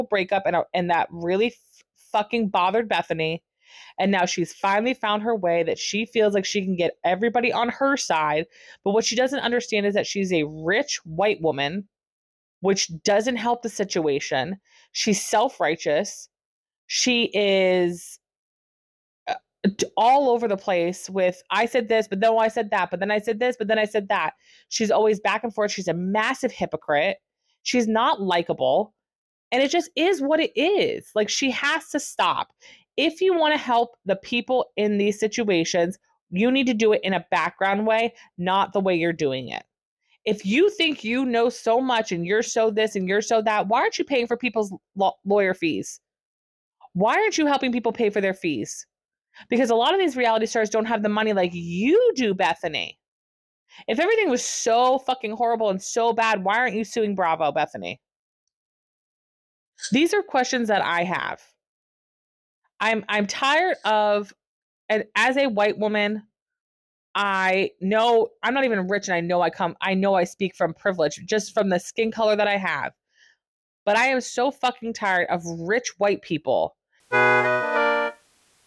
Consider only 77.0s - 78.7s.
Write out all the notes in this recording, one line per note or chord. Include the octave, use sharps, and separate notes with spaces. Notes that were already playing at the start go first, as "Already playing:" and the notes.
B2 G#4 B4
B4 D#5
A#3 D4
A#4 D5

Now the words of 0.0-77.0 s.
breakup, and, uh, and that really f- fucking bothered Bethenny. And now she's finally found her way that she feels like she can get everybody on her side. But what she doesn't understand is that she's a rich white woman, which doesn't help the situation. She's self righteous. She is all over the place with I said this, but then oh, I said that, but then I said this, but then I said that. She's always back and forth. She's a massive hypocrite. She's not likable. And it just is what it is. Like she has to stop. If you want to help the people in these situations, you need to do it in a background way, not the way you're doing it. If you think you know so much and you're so this and you're so that, why aren't you paying for people's lawyer fees? Why aren't you helping people pay for their fees? Because a lot of these reality stars don't have the money like you do, Bethenny. If everything was so fucking horrible and so bad, why aren't you suing Bravo, Bethenny? These are questions that I have. I'm I'm tired of and as a white woman, I know I'm not even rich and I know I come I know I speak from privilege just from the skin color that I have. But I am so fucking tired of rich white people